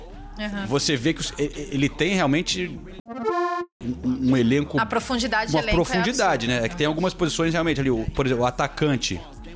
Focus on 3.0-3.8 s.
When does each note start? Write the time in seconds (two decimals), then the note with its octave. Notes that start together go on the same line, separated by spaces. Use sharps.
3.08 A#3
3.13 C4
3.18 A#3
3.23 A4
3.29 F4